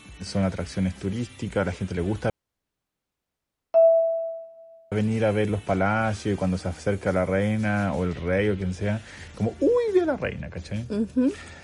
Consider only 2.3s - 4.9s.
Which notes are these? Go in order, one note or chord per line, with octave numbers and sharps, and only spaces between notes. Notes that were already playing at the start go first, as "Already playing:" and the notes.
E5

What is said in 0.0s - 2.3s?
son atracciones turísticas, a la gente le gusta